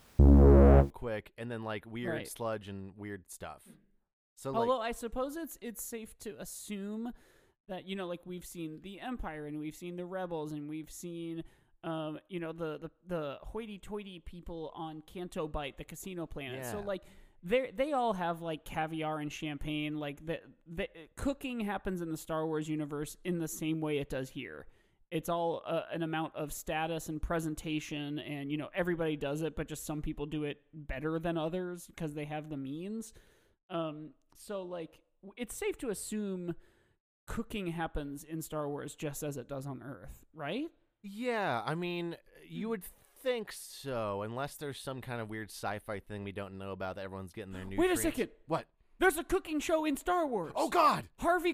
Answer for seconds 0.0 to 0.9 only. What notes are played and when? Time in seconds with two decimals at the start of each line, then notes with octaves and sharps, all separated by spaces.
0.19 C#2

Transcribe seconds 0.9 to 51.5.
quick, and then like weird Right. sludge and weird stuff. So like, Although I suppose it's it's safe to assume that you know, like we've seen the Empire and we've seen the Rebels and we've seen. Um, you know the the the hoity-toity people on Canto Bight, the casino planet. So like they they all have like caviar and champagne. Like the the cooking happens in the Star Wars universe in the same way it does here. It's all uh, an amount of status and presentation, and you know everybody does it, but just some people do it better than others because they have the means. Um, so like it's safe to assume cooking happens in Star Wars just as it does on Earth, right? yeah, I mean, you would think so, unless there's some kind of weird sci-fi thing we don't know about that everyone's getting their new. Wait a second. What? There's a cooking show in Star Wars. Oh God! Harvey